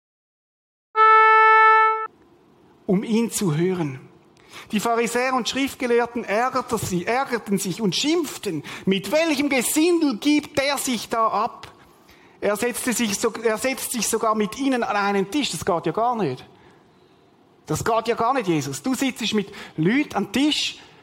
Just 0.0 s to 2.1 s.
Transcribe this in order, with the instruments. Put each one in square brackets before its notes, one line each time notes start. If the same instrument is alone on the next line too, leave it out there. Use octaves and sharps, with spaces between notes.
[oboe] A4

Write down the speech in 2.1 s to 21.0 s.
um ihn zu hören. Die Pharisäer und Schriftgelehrten ärgerten, sie, ärgerten sich und schimpften. Mit welchem Gesindel gibt der sich da ab? Er, setzte sich so, er setzt sich sogar mit ihnen an einen Tisch. Das geht ja gar nicht. Das geht ja gar nicht, Jesus. Du sitzt mit Leuten am Tisch,